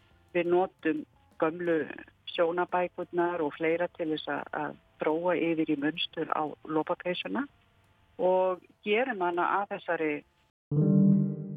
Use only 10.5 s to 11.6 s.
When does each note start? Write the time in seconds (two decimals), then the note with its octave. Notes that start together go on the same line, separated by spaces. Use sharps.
10.72 D3
10.76 D#3
10.81 G3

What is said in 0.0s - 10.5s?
Við notum gamlu sjónabækurnar og fleira til þess að bróa yfir í munstur á lopapeisuna og gerum hana að þessari